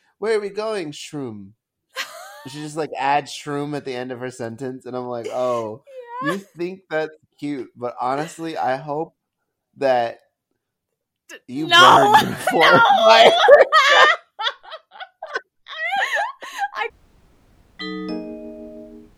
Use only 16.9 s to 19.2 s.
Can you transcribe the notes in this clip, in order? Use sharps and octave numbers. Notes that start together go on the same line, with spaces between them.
F#3 D#4 A4
A#3 D#4 G#4 D#5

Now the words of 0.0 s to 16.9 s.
"Where are we going, shroom?" She just like adds shroom at the end of her sentence, and I'm like, "Oh, you think that's cute?" But honestly, I hope that you no, burn before no! my- I